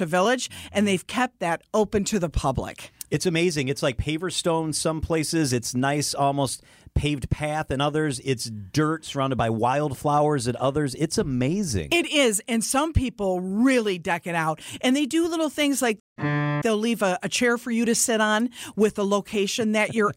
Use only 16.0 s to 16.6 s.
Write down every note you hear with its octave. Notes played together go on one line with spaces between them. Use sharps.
D3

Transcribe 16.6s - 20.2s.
they'll leave a, a chair for you to sit on with the location that you're